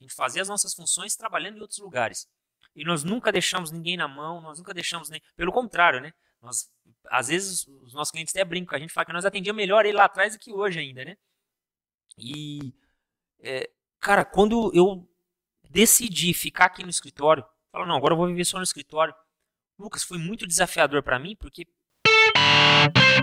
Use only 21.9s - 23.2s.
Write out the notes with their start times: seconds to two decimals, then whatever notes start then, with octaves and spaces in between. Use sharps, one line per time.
22.06 A4
22.36 D3 B5
22.96 C2 C5